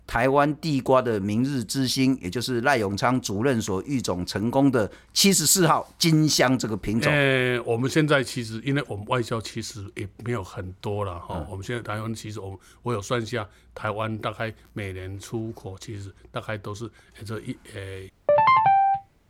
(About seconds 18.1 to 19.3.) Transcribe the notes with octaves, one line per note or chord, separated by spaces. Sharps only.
D5
A5
C6
A5
G5